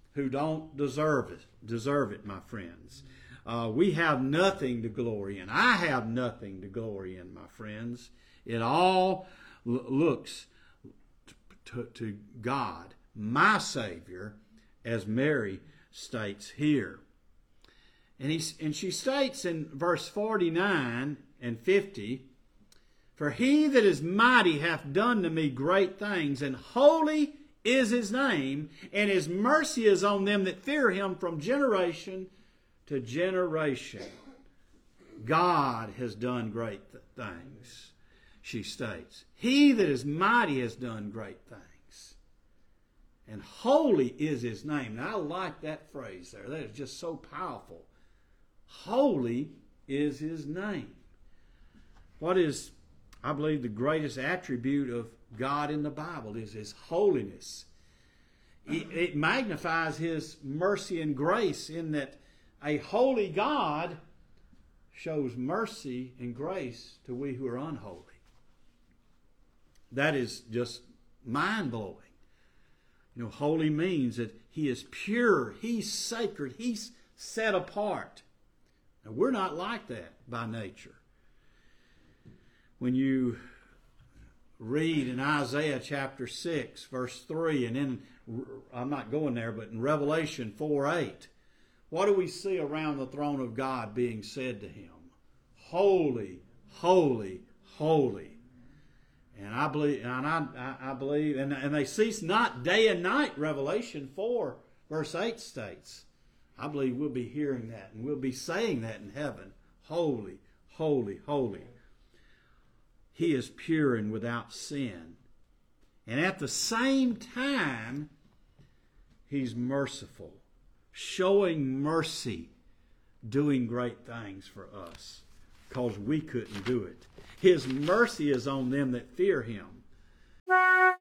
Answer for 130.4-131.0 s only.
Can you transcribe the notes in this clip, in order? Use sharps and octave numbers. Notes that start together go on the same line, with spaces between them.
F#4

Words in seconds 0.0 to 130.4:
who don't deserve it. Deserve it, my friends. Uh, we have nothing to glory in. I have nothing to glory in, my friends. It all l- looks to, to God, my Savior, as Mary states here. And, he, and she states in verse 49 and 50 For he that is mighty hath done to me great things, and holy is his name, and his mercy is on them that fear him from generation to generation, God has done great th- things, she states. He that is mighty has done great things. And holy is his name. Now, I like that phrase there. That is just so powerful. Holy is his name. What is, I believe, the greatest attribute of God in the Bible is his holiness. It magnifies his mercy and grace in that a holy God shows mercy and grace to we who are unholy. That is just mind blowing. You know, holy means that he is pure, he's sacred, he's set apart. Now, we're not like that by nature. When you read in Isaiah chapter 6, verse 3, and in, I'm not going there, but in Revelation 4 8, what do we see around the throne of God being said to him? Holy, holy, holy. And I believe, and I, I, believe, and, and they cease not day and night. Revelation four verse eight states. I believe we'll be hearing that and we'll be saying that in heaven. Holy, holy, holy. He is pure and without sin. And at the same time, He's merciful, showing mercy, doing great things for us because we couldn't do it. His mercy is on them that fear him.